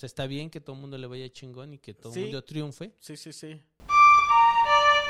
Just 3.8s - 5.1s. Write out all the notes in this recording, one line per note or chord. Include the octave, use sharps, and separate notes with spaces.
D6
A#5
D5